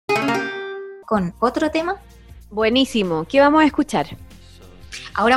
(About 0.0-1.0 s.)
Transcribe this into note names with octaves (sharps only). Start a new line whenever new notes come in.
G#4
A3
C#4
A#3
G4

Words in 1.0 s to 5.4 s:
con otro tema? Buenísimo. ¿Qué vamos a escuchar? Ahora